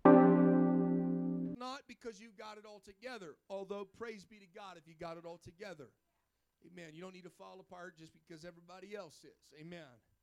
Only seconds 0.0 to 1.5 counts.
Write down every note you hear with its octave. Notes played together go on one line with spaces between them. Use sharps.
F3 C4 D4 G4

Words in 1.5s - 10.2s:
not because you got it all together, although praise be to God if you got it all together. Amen. You don't need to fall apart just because everybody else is. Amen.